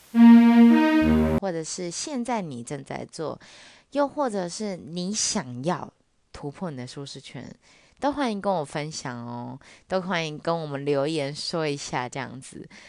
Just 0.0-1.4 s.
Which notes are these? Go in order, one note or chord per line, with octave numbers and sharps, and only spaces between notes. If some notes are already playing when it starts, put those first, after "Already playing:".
A#3
D#4
D#2